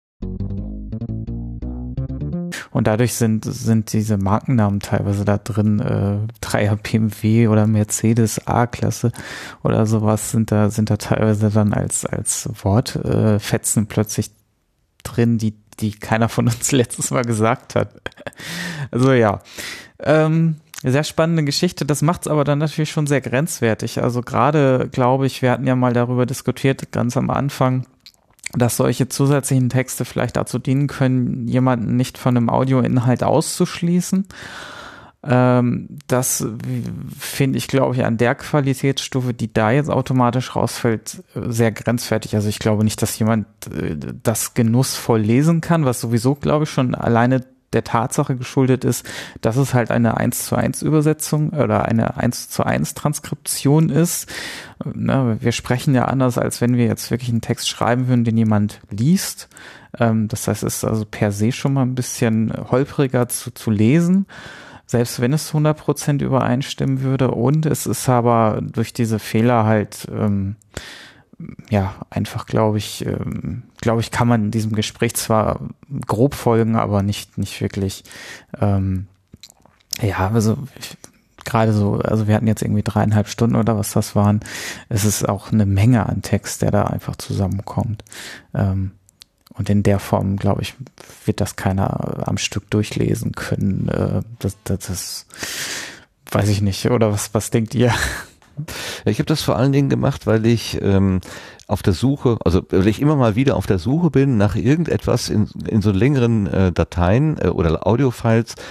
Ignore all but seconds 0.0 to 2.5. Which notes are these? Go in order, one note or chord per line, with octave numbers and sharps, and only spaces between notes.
F#1 F#2
G1 G2
G2
G#1 G#2
A2
A#2
A1 A2
A#1 A#2
B1 B2
C2 C3
C2 C3
D2 D3
F3